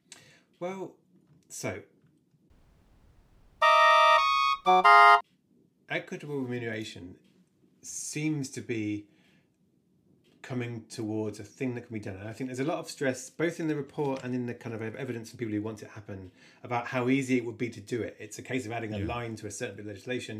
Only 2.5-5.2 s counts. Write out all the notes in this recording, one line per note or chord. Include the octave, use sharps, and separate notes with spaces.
D#5 E5 A#5 D6
C#6 D#6
F#3 D6
G#4 F5 A#5 C6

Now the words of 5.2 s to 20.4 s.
equitable remuneration seems to be coming towards a thing that can be done. And I think there's a lot of stress, both in the report and in the kind of evidence from people who want it to happen, about how easy it would be to do it. It's a case of adding a Yeah. line to a certain bit of legislation.